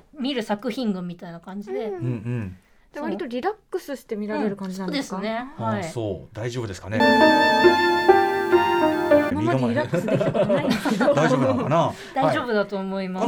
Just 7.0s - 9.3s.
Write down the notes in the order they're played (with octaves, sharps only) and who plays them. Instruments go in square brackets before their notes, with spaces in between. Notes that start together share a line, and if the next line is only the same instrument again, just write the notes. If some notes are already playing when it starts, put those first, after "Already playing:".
Already playing: [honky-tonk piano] A3 A#3 C4 D4 [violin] A5
[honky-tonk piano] D#4
F4
G4
[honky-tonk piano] F4 [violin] A#5
[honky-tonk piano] D#4
[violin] A5
[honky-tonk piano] D4